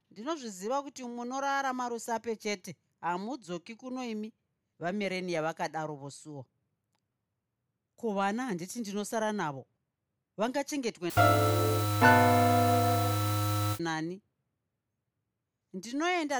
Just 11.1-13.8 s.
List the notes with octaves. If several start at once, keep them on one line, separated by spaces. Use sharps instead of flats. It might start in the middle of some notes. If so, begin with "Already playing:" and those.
F2 G#2 D4 E5 F5 E6
B2 B3 F5 A5 F#6